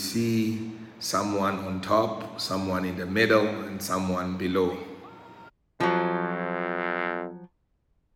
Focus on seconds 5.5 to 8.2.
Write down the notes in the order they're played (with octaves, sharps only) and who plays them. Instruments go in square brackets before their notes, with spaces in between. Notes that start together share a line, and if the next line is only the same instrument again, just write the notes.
[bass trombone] F2 [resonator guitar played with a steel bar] F3 F#3